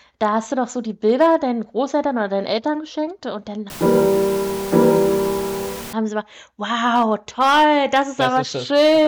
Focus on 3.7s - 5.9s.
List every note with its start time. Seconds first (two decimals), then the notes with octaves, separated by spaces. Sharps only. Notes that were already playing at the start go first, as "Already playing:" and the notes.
3.81 E3 G3 A#3
4.72 E3 G3 A#3